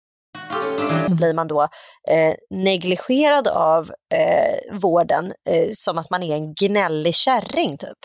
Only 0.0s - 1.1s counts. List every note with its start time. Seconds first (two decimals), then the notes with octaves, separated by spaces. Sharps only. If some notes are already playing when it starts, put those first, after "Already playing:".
0.35 F#4
0.50 F4 G4 A4
0.62 C#4
0.78 D4 F4 A4 D5 E5
0.89 E3 F#3 G3 G4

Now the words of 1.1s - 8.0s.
så blir man då eh, negligerad av eh, vården eh, som att man är en gnällig kärring typ.